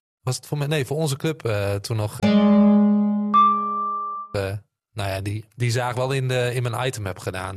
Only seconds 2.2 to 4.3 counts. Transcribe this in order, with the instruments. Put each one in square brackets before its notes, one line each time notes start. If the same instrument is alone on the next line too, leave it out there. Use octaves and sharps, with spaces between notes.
[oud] G#3 D5
[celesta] D6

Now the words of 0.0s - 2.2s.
Was het voor mij? Nee, voor onze club eh, toen nog.